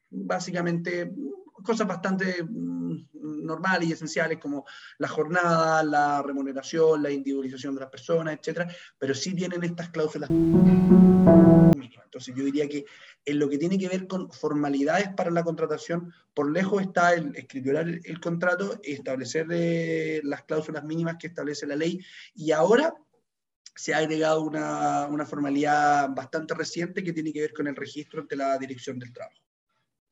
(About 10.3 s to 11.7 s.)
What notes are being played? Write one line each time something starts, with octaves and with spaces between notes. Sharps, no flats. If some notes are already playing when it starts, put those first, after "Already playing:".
Already playing: E3
F#3
F#3
E3 F#3 E4